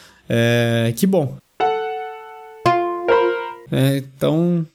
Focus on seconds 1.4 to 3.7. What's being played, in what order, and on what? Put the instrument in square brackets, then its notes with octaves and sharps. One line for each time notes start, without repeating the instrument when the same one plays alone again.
[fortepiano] A4 F#5
[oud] F4
[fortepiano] A#4 C5 B5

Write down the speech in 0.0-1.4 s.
É, que bom.